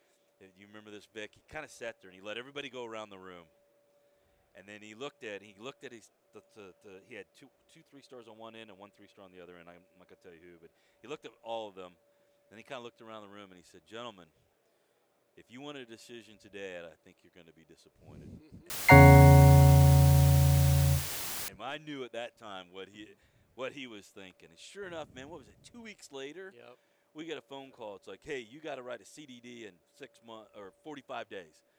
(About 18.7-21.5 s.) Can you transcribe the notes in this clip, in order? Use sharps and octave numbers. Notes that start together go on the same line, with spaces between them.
E2 C#3 C#5 F#5 A#5 C7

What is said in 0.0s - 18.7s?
You remember this, Vic? He kind of sat there and he let everybody go around the room. And then he looked at he looked at his the, the, the he had two two three stars on one end and one three star on the other end. I'm not gonna tell you who, but he looked at all of them. Then he kind of looked around the room and he said, "Gentlemen, if you want a decision today, I think you're going to be disappointed." Mm-hmm.